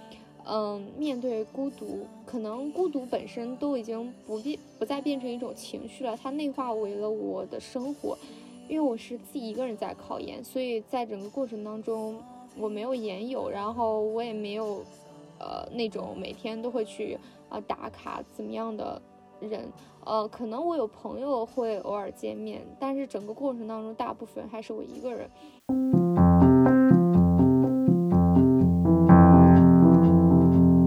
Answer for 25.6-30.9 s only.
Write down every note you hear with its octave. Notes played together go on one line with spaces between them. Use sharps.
C4
F3
F2
C3
C4
F3
F2
C3
C4
F3
F2
C3
F2
E3
F2
C3
F2
E3
F2
C3
F2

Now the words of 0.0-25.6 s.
嗯，面对孤独，可能孤独本身都已经不变，不再变成一种情绪了，它内化为了我的生活。因为我是自己一个人在考研，所以在整个过程当中，我没有研友，然后我也没有，呃，那种每天都会去啊打卡怎么样的人，呃，可能我有朋友会偶尔见面，但是整个过程当中，大部分还是我一个人。